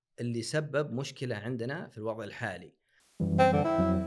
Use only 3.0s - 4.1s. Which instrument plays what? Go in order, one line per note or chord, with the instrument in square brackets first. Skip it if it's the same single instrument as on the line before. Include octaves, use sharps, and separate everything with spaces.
[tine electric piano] F#2 E3 G3
[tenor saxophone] C4
D3
E4
[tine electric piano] F2 F#3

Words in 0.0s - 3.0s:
اللي سبب مشكلة عندنا في الوضع الحالي